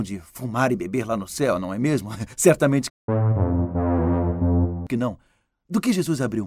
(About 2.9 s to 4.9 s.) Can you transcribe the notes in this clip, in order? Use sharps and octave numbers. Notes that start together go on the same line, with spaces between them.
A2
G2
F2
F2
E2
F2
F2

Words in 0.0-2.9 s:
de fumar e beber lá no céu, não é mesmo? Certamente